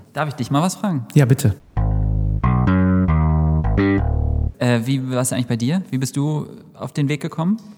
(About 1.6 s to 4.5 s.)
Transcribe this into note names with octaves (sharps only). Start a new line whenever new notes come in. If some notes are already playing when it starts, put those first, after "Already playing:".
G#1
B1
F#2
D#2
G#1
G2
D1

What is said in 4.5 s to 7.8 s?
Äh, wie war es eigentlich bei dir? Wie bist du auf den Weg gekommen?